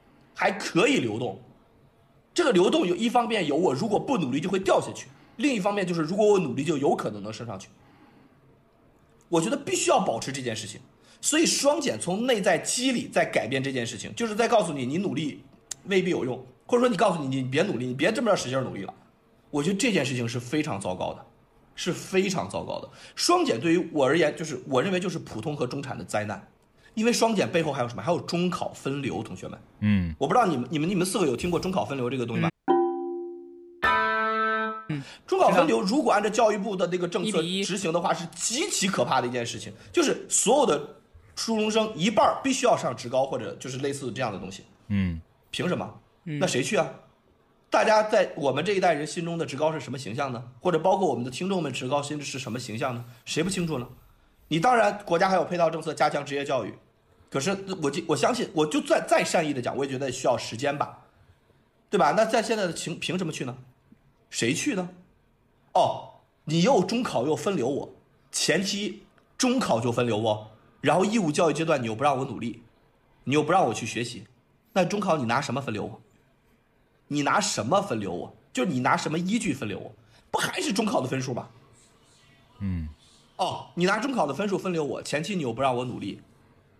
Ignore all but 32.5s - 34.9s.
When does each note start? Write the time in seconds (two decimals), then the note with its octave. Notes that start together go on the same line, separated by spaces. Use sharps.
32.68 C#4 F4
33.84 A3 B5 D#6 E6 A6